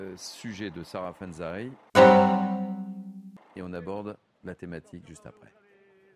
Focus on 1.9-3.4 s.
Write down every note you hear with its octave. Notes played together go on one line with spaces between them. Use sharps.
F#3 G3 C4 F#5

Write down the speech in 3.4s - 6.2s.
et on aborde la thématique juste après.